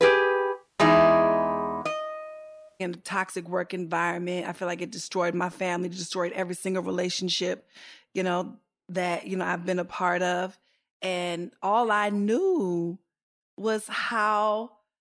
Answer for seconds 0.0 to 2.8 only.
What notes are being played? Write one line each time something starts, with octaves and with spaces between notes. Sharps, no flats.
G4 G#4 B4
E2 G#3 D#4 E4
D#5